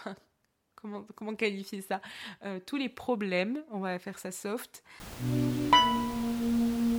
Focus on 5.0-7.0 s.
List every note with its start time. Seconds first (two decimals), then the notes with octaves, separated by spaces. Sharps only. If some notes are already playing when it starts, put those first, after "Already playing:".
5.17 B2 D4
5.73 A#3 B5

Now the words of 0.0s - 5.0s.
Comment, comment qualifier ça Tous les problèmes, on va faire ça soft,